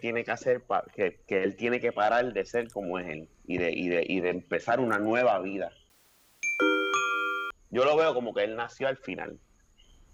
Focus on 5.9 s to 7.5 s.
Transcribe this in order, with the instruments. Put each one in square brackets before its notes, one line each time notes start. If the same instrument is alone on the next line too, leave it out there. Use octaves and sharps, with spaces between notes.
[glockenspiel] D7
[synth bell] D#4 G4 B4 [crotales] F6
[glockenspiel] D6 D#7